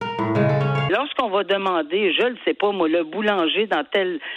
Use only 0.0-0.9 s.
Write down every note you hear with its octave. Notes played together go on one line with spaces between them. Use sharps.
A#4
A2
C#3 G#3
A4
C#4
C#5 F5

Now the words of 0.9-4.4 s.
lorsqu'on va demander, je ne sais pas moi le boulanger dans telle